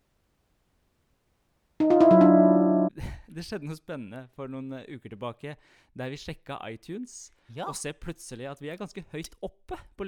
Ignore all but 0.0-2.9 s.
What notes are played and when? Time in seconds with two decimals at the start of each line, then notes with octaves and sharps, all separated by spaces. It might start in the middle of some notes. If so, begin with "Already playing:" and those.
1.80 D#4
1.90 F4
2.01 E4
2.11 F#3
2.21 D4